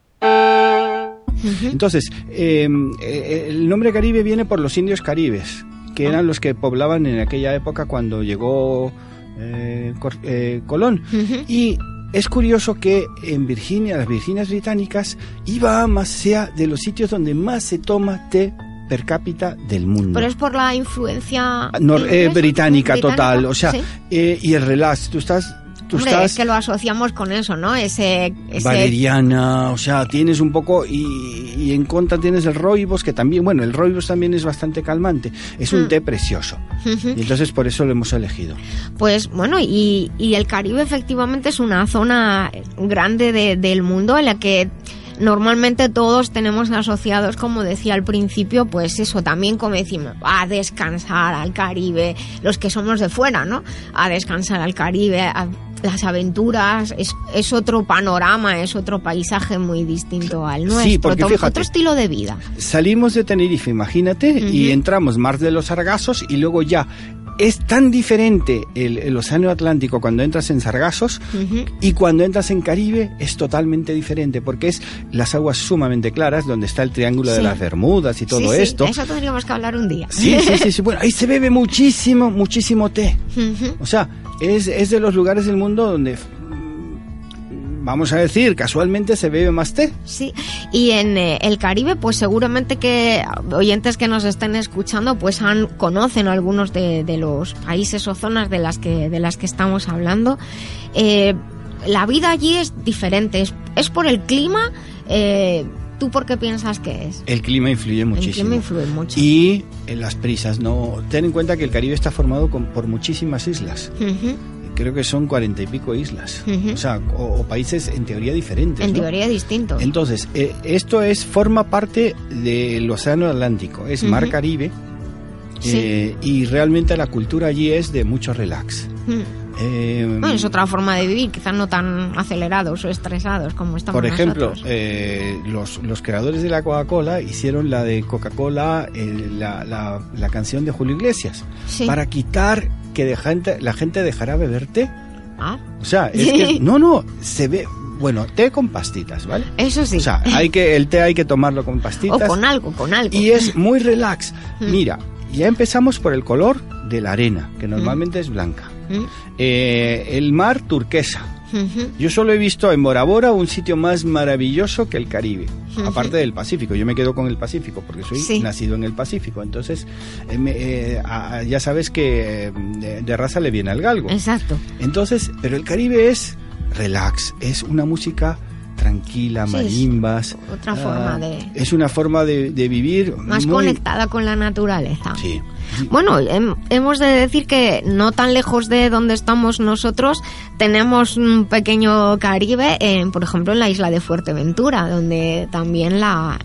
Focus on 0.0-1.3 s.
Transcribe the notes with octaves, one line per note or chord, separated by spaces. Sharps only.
A3 G5